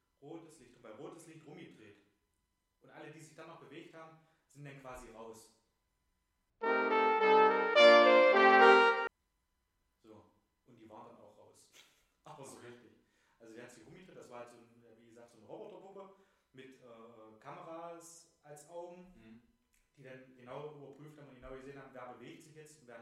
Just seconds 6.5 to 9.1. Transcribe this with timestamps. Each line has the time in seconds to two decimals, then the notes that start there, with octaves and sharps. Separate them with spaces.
6.63 A3 C4 D#4 G4 A#4
6.91 A4
7.19 G3 C4 D#4 G4 A4
7.48 A#4
7.76 A#3 D4 F4 D5
8.04 C5
8.32 A3 C4 G4
8.61 A#4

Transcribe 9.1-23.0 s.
So, und die waren dann auch raus. Aber so richtig. Also der hat sich rumgedreht, das war halt so ein, wie gesagt, so eine Roboterpuppe mit äh, Kameras als Augen, Mhm. die dann genau überprüft haben und genau gesehen haben, wer bewegt sich jetzt und wer